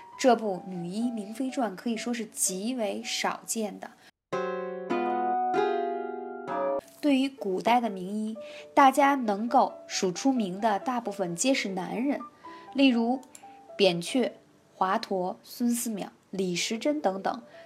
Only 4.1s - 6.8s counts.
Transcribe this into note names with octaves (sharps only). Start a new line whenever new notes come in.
F#3 G4 C5
B2 G#3 B3 F4
D#5 F#5
F4 G4 G#4 F5
C#3 F#3 D#4 D5